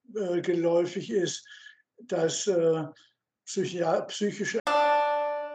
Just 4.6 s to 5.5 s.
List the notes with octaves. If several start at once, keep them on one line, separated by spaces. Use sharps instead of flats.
D4